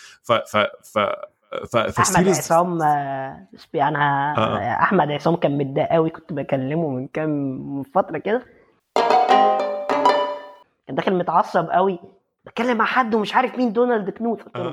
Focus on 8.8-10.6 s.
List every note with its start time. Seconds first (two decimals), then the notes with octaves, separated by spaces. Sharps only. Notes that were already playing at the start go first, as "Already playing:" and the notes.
8.96 E3 A#3 F5
9.10 B4 F5 F#5
9.29 G#3 C4 F#4
9.60 D5
9.89 C#3 E3 D4
10.05 D5 B5